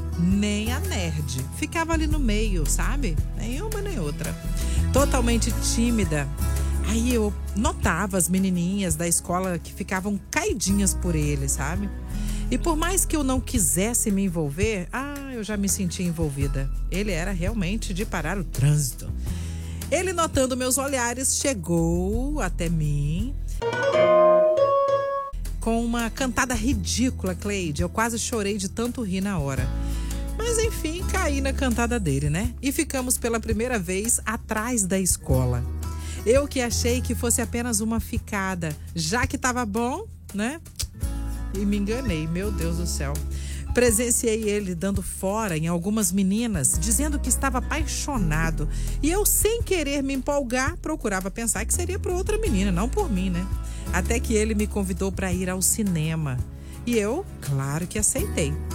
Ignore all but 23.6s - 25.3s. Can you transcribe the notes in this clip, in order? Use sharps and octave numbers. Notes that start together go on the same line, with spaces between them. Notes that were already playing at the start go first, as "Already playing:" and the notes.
A#4
B4
C#5
F3 B3 F4 D#5
C#5
C#5